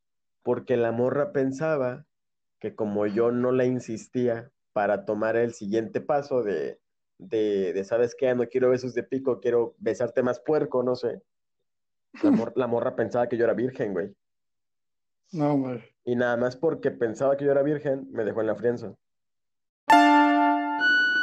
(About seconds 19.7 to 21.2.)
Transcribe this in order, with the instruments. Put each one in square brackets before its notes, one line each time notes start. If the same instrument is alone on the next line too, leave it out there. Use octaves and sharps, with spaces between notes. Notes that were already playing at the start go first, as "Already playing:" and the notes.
[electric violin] D4 [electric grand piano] F5 A5
[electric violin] F#6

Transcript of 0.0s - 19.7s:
porque la morra pensaba que como yo no la insistía para tomar el siguiente paso de, de, de ¿sabes qué? No quiero besos de pico, quiero besarte más puerco, no sé. La, mor- la morra pensaba que yo era virgen, güey. No, güey. Y nada más porque pensaba que yo era virgen, me dejó en la friendzone.